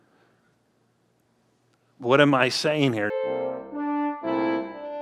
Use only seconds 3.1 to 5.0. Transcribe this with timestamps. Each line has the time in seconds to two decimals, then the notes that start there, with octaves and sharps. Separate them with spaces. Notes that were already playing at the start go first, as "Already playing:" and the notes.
Already playing: A4 C5
3.24 C2 C3 G3 A#3
3.73 D4
4.22 C2 A#2 A3 C4 E4
4.71 D4